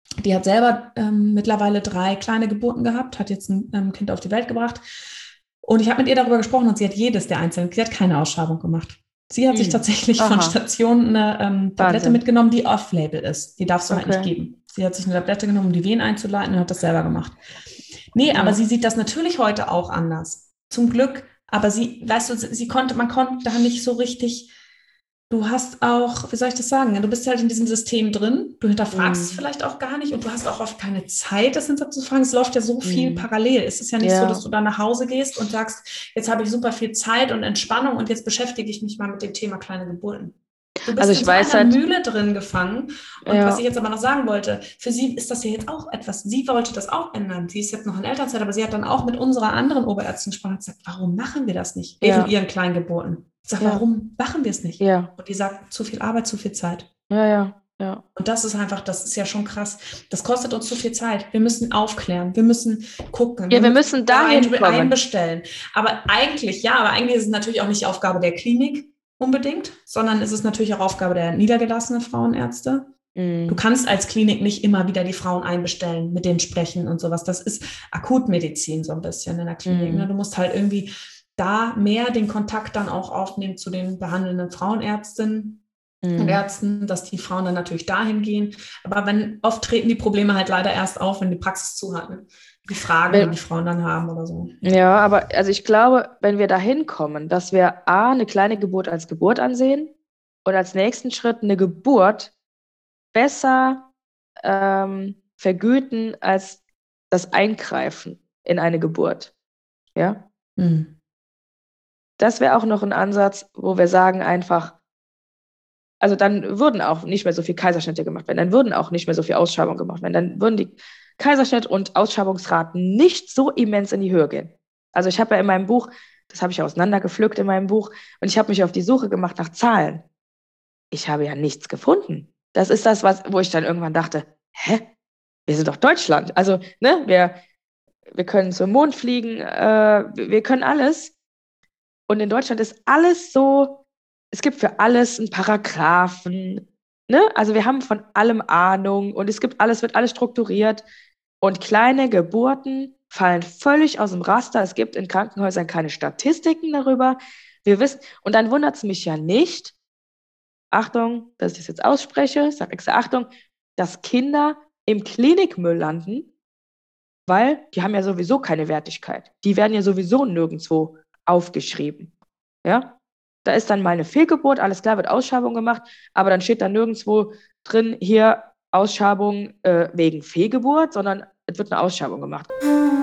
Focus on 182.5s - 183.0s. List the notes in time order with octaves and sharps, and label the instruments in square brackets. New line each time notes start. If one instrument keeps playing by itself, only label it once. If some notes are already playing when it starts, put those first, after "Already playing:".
Already playing: [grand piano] C5
[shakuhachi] D4
C#4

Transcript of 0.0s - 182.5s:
Die hat selber ähm, mittlerweile drei kleine Geburten gehabt, hat jetzt ein ähm, Kind auf die Welt gebracht. Und ich habe mit ihr darüber gesprochen und sie hat jedes der einzelnen, sie hat keine Ausschabung gemacht. Sie hat hm. sich tatsächlich Aha. von Station eine ähm, Tablette Wahnsinn. mitgenommen, die off-label ist. Die darfst du okay. halt nicht geben. Sie hat sich eine Tablette genommen, um die Wehen einzuleiten und hat das selber gemacht. Nee, ja. aber sie sieht das natürlich heute auch anders. Zum Glück. Aber sie, weißt du, sie konnte, man konnte da nicht so richtig, du hast auch, wie soll ich das sagen? Du bist halt in diesem System drin, du hinterfragst mhm. es vielleicht auch gar nicht und du hast auch oft keine Zeit, das hinterfragen. Es läuft ja so viel mhm. parallel. Es ist ja nicht ja. so, dass du da nach Hause gehst und sagst, jetzt habe ich super viel Zeit und Entspannung und jetzt beschäftige ich mich mal mit dem Thema kleine Geburten. Du bist also ich in weiß einer halt, Mühle drin gefangen. Und Ja. was ich jetzt aber noch sagen wollte, für sie ist das ja jetzt auch etwas. Sie wollte das auch ändern. Sie ist jetzt noch in Elternzeit, aber sie hat dann auch mit unserer anderen Oberärztin gesprochen und gesagt, warum machen wir das nicht? Ja. Während ihren Kleingeburten. Ich sage, Ja. warum machen wir es nicht? ja, Und die sagt, zu viel Arbeit, zu viel Zeit. ja, ja, ja. Und das ist einfach, das ist ja schon krass. Das kostet uns zu viel Zeit. Wir müssen aufklären, wir müssen gucken. Ja, wir müssen dahin ein- kommen. einbestellen. Aber eigentlich, ja, aber eigentlich ist es natürlich auch nicht Aufgabe der Klinik unbedingt, sondern es ist natürlich auch Aufgabe der niedergelassenen Frauenärzte. Du Mhm. kannst als Klinik nicht immer wieder die Frauen einbestellen, mit denen sprechen und sowas. Das ist Akutmedizin so ein bisschen in der Klinik. Mhm. Ne? Du musst halt irgendwie da mehr den Kontakt dann auch aufnehmen zu den behandelnden Frauenärztinnen und Mhm. Ärzten, dass die Frauen dann natürlich dahin gehen. Aber wenn oft treten die Probleme halt leider erst auf, wenn die Praxis zu hatten. Die Fragen, Wenn- die die Frauen dann haben oder so. Ja, aber also ich glaube, wenn wir dahin kommen, dass wir A, eine kleine Geburt als Geburt ansehen und als nächsten Schritt eine Geburt besser ähm, vergüten als das Eingreifen in eine Geburt. Ja, Hm. das wäre auch noch ein Ansatz, wo wir sagen einfach, also dann würden auch nicht mehr so viel Kaiserschnitte gemacht werden, dann würden auch nicht mehr so viel Ausschabung gemacht werden, dann würden die Kaiserschnitt- und Ausschabungsraten nicht so immens in die Höhe gehen. Also ich habe ja in meinem Buch, das habe ich auseinandergepflückt in meinem Buch, und ich habe mich auf die Suche gemacht nach Zahlen. Ich habe ja nichts gefunden. Das ist das, was, wo ich dann irgendwann dachte, hä? Wir sind doch Deutschland. Also, ne, wir, wir können zum Mond fliegen, äh, wir wir können alles. Und in Deutschland ist alles so, es gibt für alles einen Paragraphen. Ne? Also wir haben von allem Ahnung und es gibt alles, wird alles strukturiert. Und kleine Geburten fallen völlig aus dem Raster. Es gibt in Krankenhäusern keine Statistiken darüber. Wir wissen, und dann wundert es mich ja nicht, Achtung, dass ich das jetzt ausspreche, ich extra Achtung, dass Kinder im Klinikmüll landen, weil die haben ja sowieso keine Wertigkeit. Die werden ja sowieso nirgendwo aufgeschrieben. Ja? Da ist dann mal eine Fehlgeburt, alles klar, wird Ausschabung gemacht, aber dann steht da nirgendwo drin, hier Ausschabung äh, wegen Fehlgeburt, sondern es wird eine Ausschabung gemacht.